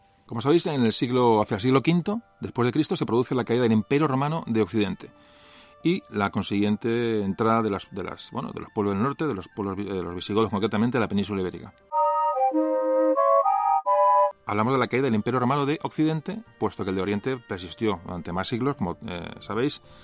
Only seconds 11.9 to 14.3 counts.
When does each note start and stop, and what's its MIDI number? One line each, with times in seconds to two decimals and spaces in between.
11.92 12.35 74
11.92 12.35 82
11.92 12.35 87
12.35 12.51 72
12.35 12.51 79
12.53 13.13 63
12.53 13.13 72
13.16 13.41 73
13.16 13.41 76
13.16 13.41 84
13.16 13.41 85
13.44 13.77 79
13.44 13.77 80
13.44 13.77 82
13.44 13.77 87
13.86 14.26 74
13.86 14.26 80
13.86 14.26 83